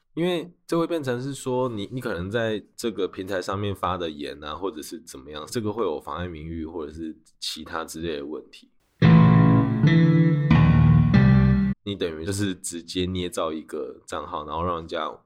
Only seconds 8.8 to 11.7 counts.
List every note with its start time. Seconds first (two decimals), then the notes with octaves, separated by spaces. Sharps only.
9.02 A1 A#2 C#3 E3
9.83 D3 E3
10.50 A#1 D#2
11.14 C2 G3